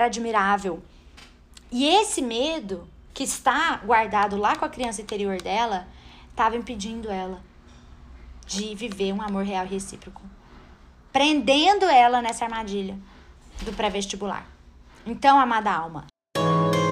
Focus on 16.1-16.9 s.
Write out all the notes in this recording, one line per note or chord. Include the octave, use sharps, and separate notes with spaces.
G#2 E3 G#3 C#5
C5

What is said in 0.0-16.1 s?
admirável. E esse medo que está guardado lá com a criança interior dela, estava impedindo ela de viver um amor real e recíproco. prendendo ela nessa armadilha do pré-vestibular. Então, amada alma,